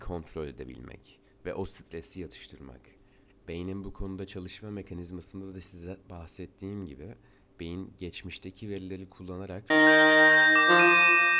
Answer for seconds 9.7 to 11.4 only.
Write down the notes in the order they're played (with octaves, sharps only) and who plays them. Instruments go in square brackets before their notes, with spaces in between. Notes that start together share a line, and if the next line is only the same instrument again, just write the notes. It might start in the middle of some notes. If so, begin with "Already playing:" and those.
Already playing: [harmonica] D#3 [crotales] A#6
[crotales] G6
A#6
G6
D6
[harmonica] F3
[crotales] D#7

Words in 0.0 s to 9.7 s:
kontrol edebilmek ve o stresi yatıştırmak. Beynin bu konuda çalışma mekanizmasında da size bahsettiğim gibi beyin geçmişteki verileri kullanarak